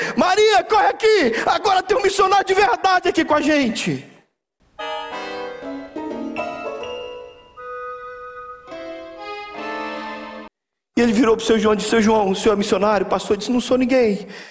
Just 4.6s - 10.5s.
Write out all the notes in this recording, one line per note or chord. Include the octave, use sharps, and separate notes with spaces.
D4 A#4 D#5 G#5
D#3 G3 B3 C#4 B4 C5
C#4 E5
D#4 A4 A#5
A#3 C#4 D#4
D#5 F5 B5 E6 E7
A4 C#5
B4 F7
B4 D#6
E4 F#4 C5
G#4
A3 D4 D#4 A4 C5 F5 A5